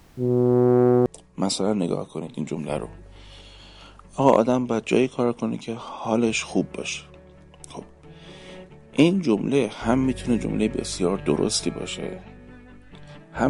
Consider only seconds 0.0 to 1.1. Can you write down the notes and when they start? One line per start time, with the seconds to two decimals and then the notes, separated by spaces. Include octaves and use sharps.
0.19 B2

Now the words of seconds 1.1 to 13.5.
مثلا نگاه کنید این جمله رو. آقا آدم باید جایی کار کنه که حالش خوب باشه. خب این جمله هم می‌تونه جمله بسیار درستی باشه هم